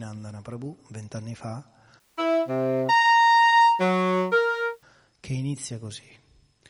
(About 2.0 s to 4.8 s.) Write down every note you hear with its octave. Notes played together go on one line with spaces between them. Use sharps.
E4
C3
A#5
F#3
A#4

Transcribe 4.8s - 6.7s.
che inizia così.